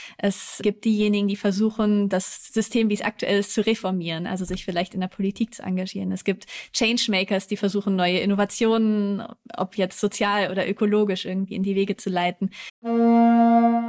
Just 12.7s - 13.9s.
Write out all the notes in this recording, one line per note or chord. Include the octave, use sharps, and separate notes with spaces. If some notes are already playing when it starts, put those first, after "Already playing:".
A#3 F5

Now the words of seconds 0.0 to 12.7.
Es gibt diejenigen, die versuchen, das System, wie es aktuell ist, zu reformieren, also sich vielleicht in der Politik zu engagieren. Es gibt Changemakers, die versuchen, neue Innovationen, ob jetzt sozial oder ökologisch, irgendwie in die Wege zu leiten.